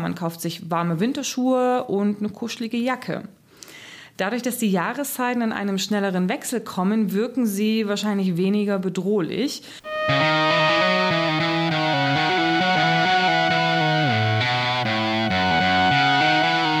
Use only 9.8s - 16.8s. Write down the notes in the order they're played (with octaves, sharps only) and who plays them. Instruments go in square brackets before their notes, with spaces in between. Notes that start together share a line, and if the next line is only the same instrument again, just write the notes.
[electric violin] D#5
[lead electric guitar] C#3
D#3
E3
D#3
E3
F#3
E3
D#3
E3
[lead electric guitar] D#3 [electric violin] F#5
[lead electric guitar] C#3
D#3
F#3
E3
F#3
D#3
E3
F#3
E3
E3
D#3
A2
B2
A2
[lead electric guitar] F#2 [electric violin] F#5
[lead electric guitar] E2
F#2
C#3
D#3
E3
D#3